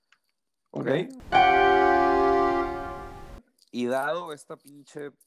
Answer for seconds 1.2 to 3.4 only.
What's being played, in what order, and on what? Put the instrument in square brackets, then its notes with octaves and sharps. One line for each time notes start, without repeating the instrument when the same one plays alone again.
[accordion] C#4 F4 G4 [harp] F#5 G5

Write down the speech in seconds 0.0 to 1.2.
¿Ok?